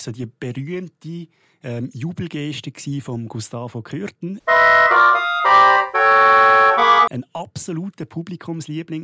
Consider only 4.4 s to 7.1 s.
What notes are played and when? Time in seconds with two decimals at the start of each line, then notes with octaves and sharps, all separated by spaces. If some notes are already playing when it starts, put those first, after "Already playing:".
4.48 B4 D#5 E5 C6
4.90 F4 F#4 A#4 D5
5.14 F5 D#6
5.45 G4 C5 D5 A#5 B5
5.94 F#4 A4 C#5 G5
6.77 A#3 G#4 F#5 B5 C#6 D6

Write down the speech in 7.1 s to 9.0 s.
ein absoluter Publikumsliebling